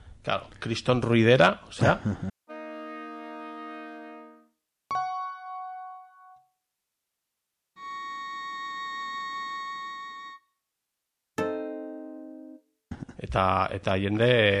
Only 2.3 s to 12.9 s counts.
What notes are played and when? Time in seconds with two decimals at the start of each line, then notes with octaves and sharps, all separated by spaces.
2.48 A#3 D#4
4.91 F#5 C#6
7.80 C#6 A#6
11.38 C4 D#4 A4 C5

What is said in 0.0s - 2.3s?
claro, kriston ruidera, osea,